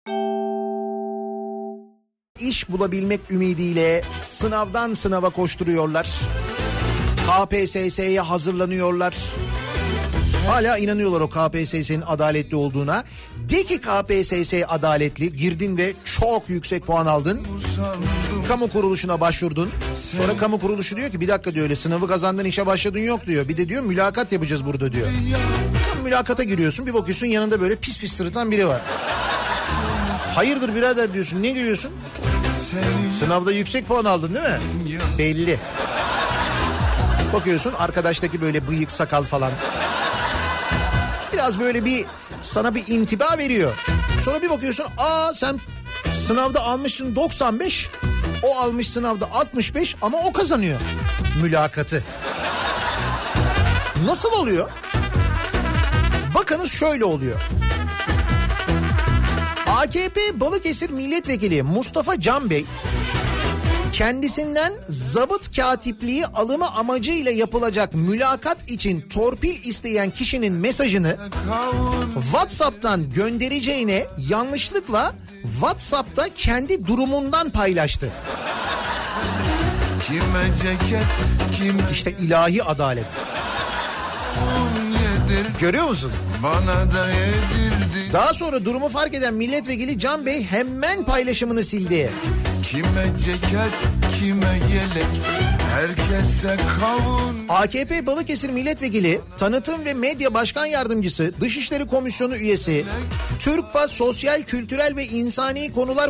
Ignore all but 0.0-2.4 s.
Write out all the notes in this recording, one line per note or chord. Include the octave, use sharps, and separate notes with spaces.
A3 G4 E5 G5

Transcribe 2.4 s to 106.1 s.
iş bulabilmek ümidiyle sınavdan sınava koşturuyorlar. KPSS'ye hazırlanıyorlar. Hala inanıyorlar o KPSS'nin adaletli olduğuna. De ki KPSS adaletli, girdin ve çok yüksek puan aldın. Kamu kuruluşuna başvurdun. Sonra kamu kuruluşu diyor ki bir dakika diyor öyle sınavı kazandın işe başladın yok diyor. Bir de diyor mülakat yapacağız burada diyor. Sen mülakata giriyorsun bir bakıyorsun yanında böyle pis pis sırıtan biri var. Hayırdır birader diyorsun ne giriyorsun? Sınavda yüksek puan aldın değil mi? Belli. Bakıyorsun arkadaştaki böyle bıyık sakal falan. Biraz böyle bir sana bir intiba veriyor. Sonra bir bakıyorsun aa sen sınavda almışsın 95 o almış sınavda 65 ama o kazanıyor mülakatı. Nasıl oluyor? Bakınız şöyle oluyor. AKP Balıkesir Milletvekili Mustafa Can Bey kendisinden zabıt katipliği alımı amacıyla yapılacak mülakat için torpil isteyen kişinin mesajını WhatsApp'tan göndereceğine yanlışlıkla WhatsApp'ta kendi durumundan paylaştı. Kime ceket kime İşte ilahi adalet. Görüyor musun? Bana da yedirdi. Daha sonra durumu fark eden milletvekili Can Bey hemen paylaşımını sildi. Kime ceket kime yelek Herkese kavun. AKP Balıkesir Milletvekili, Tanıtım ve Medya Başkan Yardımcısı, Dışişleri Komisyonu üyesi, TÜRKPA Sosyal, Kültürel ve İnsani Konular